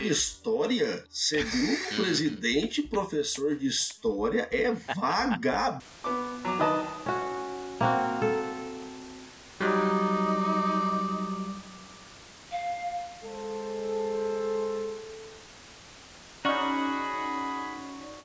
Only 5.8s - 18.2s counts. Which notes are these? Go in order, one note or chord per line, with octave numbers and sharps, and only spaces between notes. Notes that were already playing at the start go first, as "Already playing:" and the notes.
B3 D6
F#3 D6
D#3 B4 D#5 A5
C#4 F#4
A#3 C4 F#4
A4
F#3 G3 D#4 D5
F5
G#3 A4 C5
C#4 D#4 F#4 G#4 D5 F#5 B5 C#6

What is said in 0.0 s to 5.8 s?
de história? Segundo o presidente, professor de história é vagabundo.